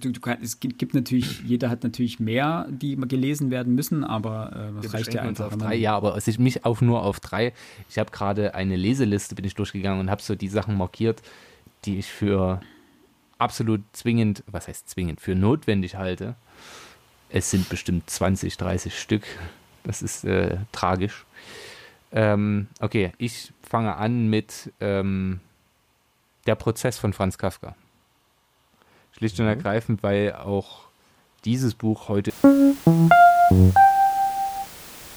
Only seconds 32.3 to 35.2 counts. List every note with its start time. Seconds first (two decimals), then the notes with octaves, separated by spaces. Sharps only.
32.44 C#4
32.87 E3
33.11 F5
33.51 F#2
33.76 G5